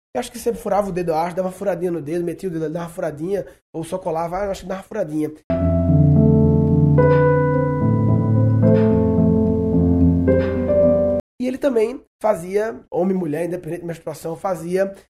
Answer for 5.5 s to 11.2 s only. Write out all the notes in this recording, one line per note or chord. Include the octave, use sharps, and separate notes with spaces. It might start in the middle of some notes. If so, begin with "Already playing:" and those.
Already playing: F2 E5
F2
D3
A3
F2
D3
C4 B4
C4
C4
A2
A2
C4
A3 C5
F2
A3
A3
F2
F2
G3 C5
B3
D5
B3